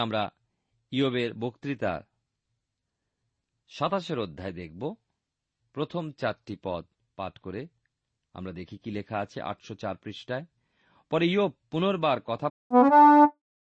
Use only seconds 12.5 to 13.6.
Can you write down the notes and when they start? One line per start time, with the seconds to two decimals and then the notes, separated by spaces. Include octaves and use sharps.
12.73 B3
12.82 C#4
12.90 D4